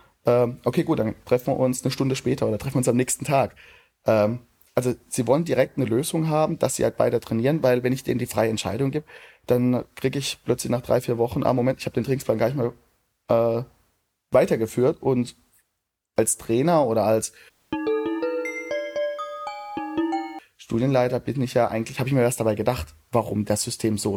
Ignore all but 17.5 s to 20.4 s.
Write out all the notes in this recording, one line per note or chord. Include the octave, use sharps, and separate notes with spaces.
D#4
A4
E4
B4
C7
D5
D5
D#6
G#5
D#4
E4
G5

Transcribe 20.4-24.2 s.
Studienleiter bin ich ja eigentlich, habe ich mir was dabei gedacht, warum das System so